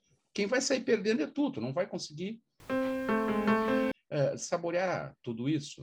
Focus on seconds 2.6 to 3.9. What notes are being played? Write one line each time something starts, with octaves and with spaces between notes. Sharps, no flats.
C4
A3
G#3
A3
C4